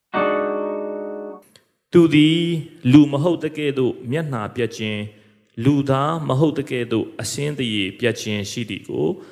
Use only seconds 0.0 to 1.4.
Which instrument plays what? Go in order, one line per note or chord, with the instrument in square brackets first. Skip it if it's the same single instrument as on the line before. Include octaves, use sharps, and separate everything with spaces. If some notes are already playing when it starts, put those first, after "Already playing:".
[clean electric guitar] G#3 D4 D#4 F#4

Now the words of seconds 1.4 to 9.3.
သူသည်လူမဟုတ်တကယ်သို့မျက်နှာပြတ်ခြင်းလူသားမဟုတ်တကယ်သို့အစင်းတရေပြတ်ခြင်းရှိသည်ကို